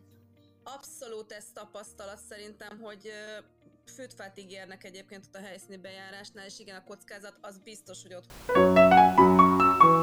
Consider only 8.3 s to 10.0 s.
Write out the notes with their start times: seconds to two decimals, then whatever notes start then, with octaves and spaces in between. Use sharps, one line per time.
8.49 B4
8.55 F#2 F#3 C#5
8.76 E5
8.91 F#5
8.97 G#5
9.18 F#2 F#3 B5
9.39 C#6
9.60 E6
9.80 E3 C#6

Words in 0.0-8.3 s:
Abszolút ez tapasztalat szerintem, hogy főtfát ígérnek egyébként ott a helyszíni bejárásnál, és igen, a kockázat az biztos, hogy ott